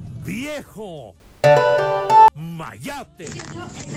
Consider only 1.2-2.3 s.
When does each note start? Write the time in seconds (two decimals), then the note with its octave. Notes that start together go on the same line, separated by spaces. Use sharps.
1.44 D3
1.56 B4
1.78 G4
2.10 A4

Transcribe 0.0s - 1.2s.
¡Viejo!